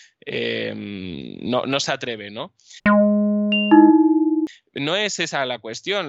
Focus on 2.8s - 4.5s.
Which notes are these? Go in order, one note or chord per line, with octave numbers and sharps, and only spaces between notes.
G#3
F7
D#4 E4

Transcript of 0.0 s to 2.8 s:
em, no, no se atreve, ¿no?